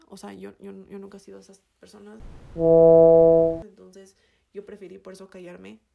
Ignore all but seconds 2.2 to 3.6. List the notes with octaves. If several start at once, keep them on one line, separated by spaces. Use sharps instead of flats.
E3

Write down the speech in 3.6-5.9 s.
entonces yo preferí por eso callarme